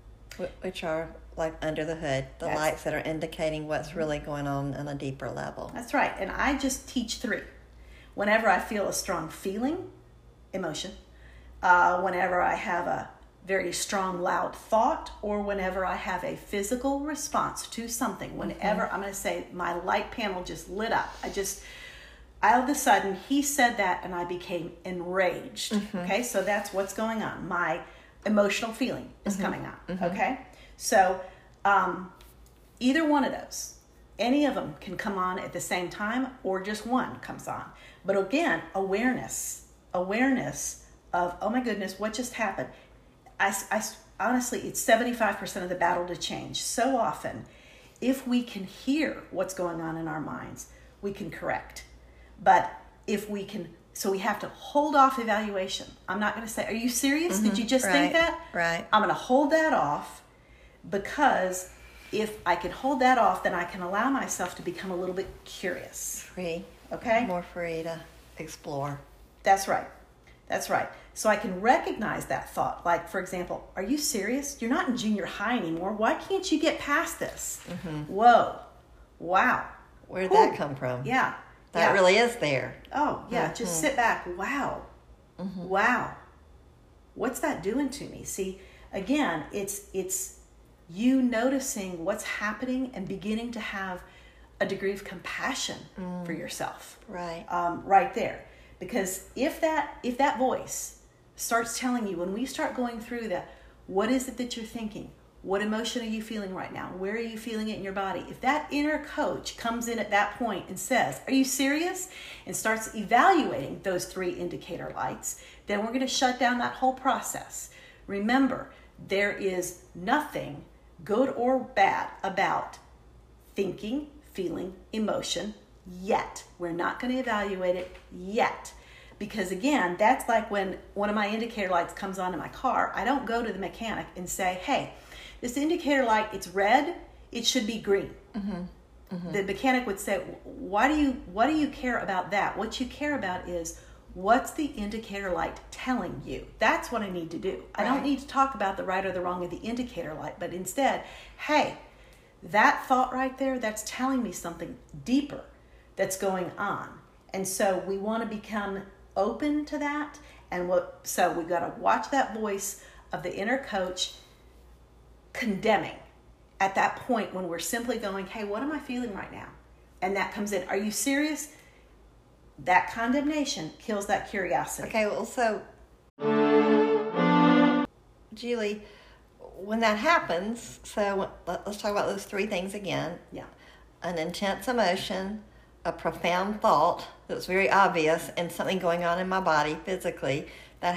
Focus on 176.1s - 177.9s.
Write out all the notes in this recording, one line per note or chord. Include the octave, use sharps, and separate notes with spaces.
D3 A3 D4 A4
F3 B3 D4